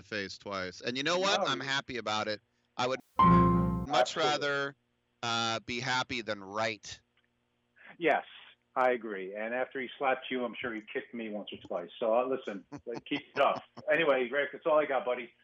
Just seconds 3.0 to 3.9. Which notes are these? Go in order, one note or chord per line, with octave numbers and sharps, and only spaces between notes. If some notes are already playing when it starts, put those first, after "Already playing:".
C2 A#2 F3 C4 C6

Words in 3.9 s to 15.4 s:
much Absolutely. rather uh, be happy than right. Yes, I agree. And after he slapped you, I'm sure he kicked me once or twice. So uh, listen, keep it up. Anyway, Rick, that's all I got, buddy.